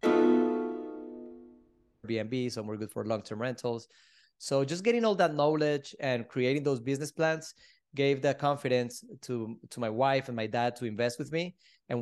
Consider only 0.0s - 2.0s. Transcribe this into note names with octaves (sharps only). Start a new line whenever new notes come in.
B3 D#4 F4 F#4 A4 E5